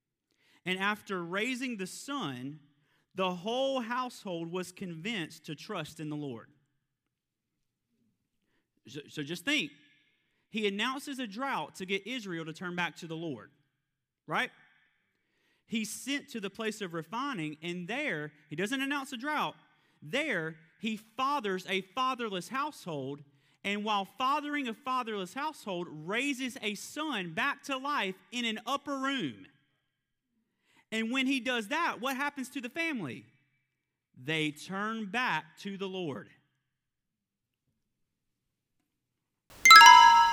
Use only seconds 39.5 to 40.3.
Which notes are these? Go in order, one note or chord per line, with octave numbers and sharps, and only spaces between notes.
C7
E6
G#6
A#5
B5